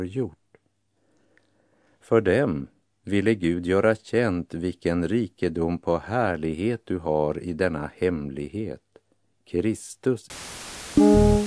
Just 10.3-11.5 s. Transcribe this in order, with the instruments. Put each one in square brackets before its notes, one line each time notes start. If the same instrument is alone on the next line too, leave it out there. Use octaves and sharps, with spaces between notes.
[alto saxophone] G#3 [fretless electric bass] D4
[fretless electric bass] D#1